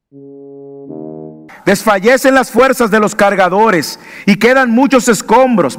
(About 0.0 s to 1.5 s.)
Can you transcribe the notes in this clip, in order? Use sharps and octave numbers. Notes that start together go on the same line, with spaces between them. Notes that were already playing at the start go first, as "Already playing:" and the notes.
C#3
D#2